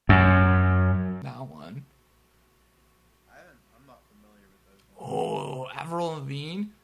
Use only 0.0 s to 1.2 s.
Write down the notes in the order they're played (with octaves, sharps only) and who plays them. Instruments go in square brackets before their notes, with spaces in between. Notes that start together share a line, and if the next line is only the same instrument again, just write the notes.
[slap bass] F#2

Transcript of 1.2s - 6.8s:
That one. I haven't, I'm not familiar with those. Ones. Oh, Avril Lavigne.